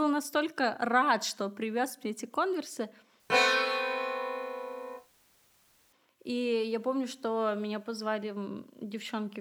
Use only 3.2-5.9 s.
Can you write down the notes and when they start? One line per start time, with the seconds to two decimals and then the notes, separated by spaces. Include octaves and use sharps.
3.30 A3 B3 C4